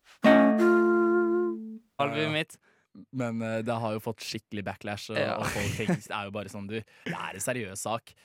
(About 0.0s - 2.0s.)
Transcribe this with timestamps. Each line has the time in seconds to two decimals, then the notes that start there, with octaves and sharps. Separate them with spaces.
0.24 A3 C#4 D#5 F#5
0.58 F4